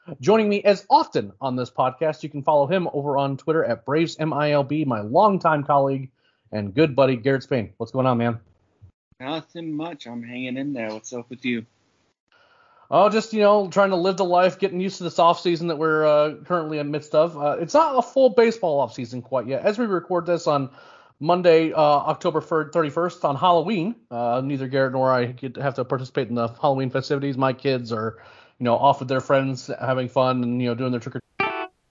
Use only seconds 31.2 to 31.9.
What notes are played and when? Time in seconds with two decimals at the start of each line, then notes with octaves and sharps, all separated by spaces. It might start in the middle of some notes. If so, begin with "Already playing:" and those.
31.40 G4
31.43 A4
31.46 E4
31.50 F#4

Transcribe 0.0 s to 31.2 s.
Joining me as often on this podcast, you can follow him over on Twitter at BravesMILB, my longtime colleague and good buddy Garrett Spain. What's going on, man? Nothing much. I'm hanging in there. What's up with you? Oh, just you know, trying to live the life, getting used to this off season that we're uh, currently in midst of. Uh, it's not a full baseball off season quite yet. As we record this on Monday, uh, October 31st on Halloween, uh, neither Garrett nor I get have to participate in the Halloween festivities. My kids are, you know, off with their friends, having fun, and you know, doing their trick or